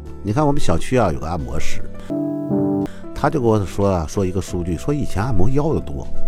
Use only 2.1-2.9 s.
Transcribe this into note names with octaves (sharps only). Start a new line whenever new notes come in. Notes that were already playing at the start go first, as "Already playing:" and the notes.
Already playing: D3 G3 D4 E4
D3 G3 D4